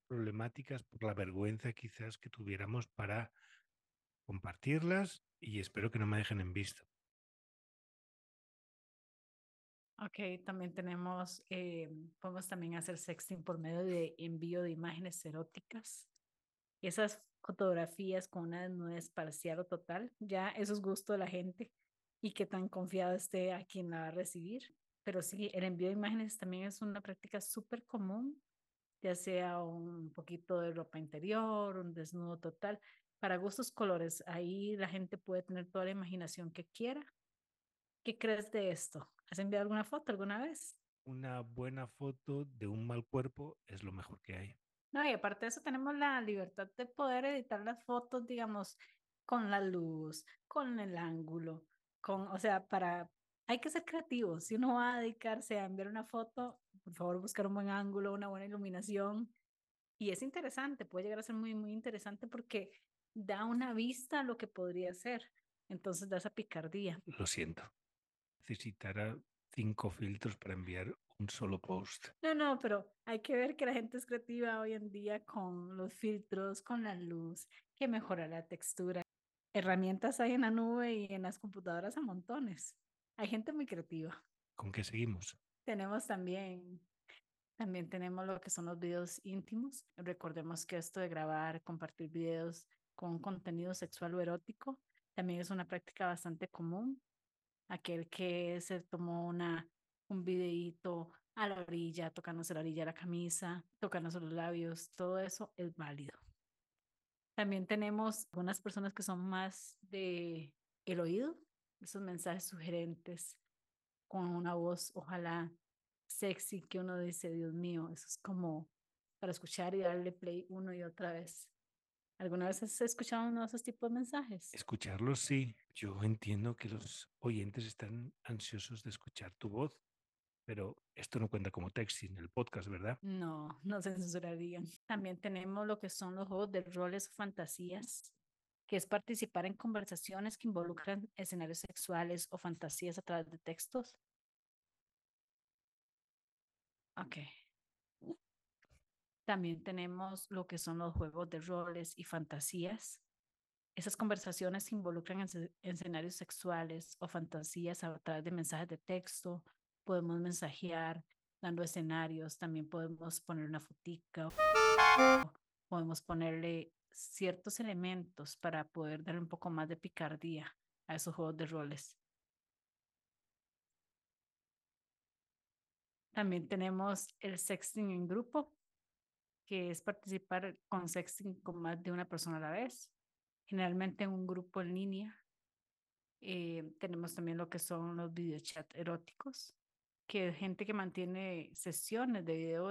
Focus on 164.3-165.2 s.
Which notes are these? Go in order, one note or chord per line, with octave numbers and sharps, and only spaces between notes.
D#5
A4 D6 E6 F6
F5 F#5 G#5 A5 C6 C#6
C4 F5 D6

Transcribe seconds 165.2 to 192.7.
o podemos ponerle ciertos elementos para poder darle un poco más de picardía a esos juegos de roles. También tenemos el sexting en grupo, que es participar con sexting con más de una persona a la vez, generalmente en un grupo en línea. Eh, tenemos también lo que son los videochats eróticos, que es gente que mantiene sesiones de video